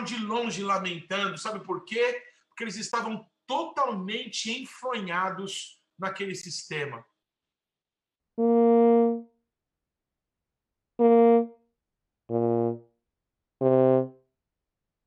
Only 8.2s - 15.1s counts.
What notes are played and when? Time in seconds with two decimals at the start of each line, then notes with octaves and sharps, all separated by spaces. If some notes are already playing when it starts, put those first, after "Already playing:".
8.39 A#3
11.00 A#3
12.30 A#2
13.61 C3